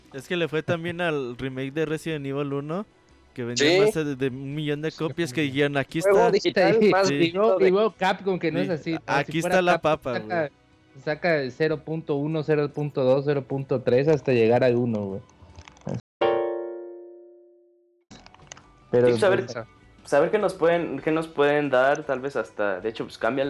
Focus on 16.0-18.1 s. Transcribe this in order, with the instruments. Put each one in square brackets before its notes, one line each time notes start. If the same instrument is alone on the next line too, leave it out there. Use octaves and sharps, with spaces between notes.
[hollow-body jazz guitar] F4 A4 A#4 C#5 D5 G5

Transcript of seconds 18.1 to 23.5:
Pero Sí, pues, saber qué nos pueden qué nos pueden dar tal vez hasta de hecho pues cambian